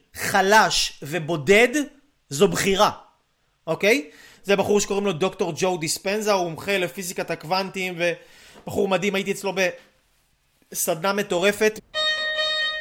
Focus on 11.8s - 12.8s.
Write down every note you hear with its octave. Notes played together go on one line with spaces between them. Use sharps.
D#5
D#5